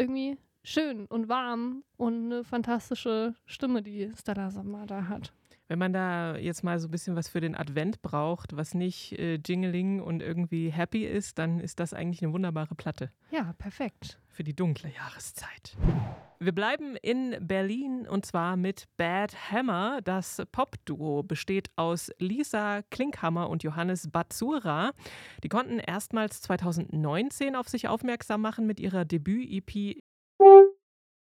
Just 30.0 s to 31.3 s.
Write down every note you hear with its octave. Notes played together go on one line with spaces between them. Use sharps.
G4